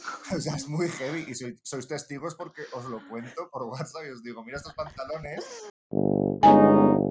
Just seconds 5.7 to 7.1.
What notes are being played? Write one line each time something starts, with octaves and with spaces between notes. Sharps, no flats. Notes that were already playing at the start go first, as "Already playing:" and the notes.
G1
G1 G#3 B3 C#4 D#4 G#5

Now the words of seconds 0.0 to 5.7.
O sea, es muy heavy y soy- sois testigos porque os lo cuento por WhatsApp y os digo, mira estos pantalones,